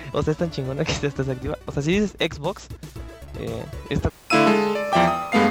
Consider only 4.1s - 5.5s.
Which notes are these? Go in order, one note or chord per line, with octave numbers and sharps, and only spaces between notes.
D3 A3 E4 F5 E6 D#7
G#3 A4
D5
E2 F3 D5 E5 G5 D6
D#6
G2 G#3 A3 B3 F5 C7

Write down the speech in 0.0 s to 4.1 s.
O sea, es tan chingona que se activa. O sea, si dices Xbox, eh, esta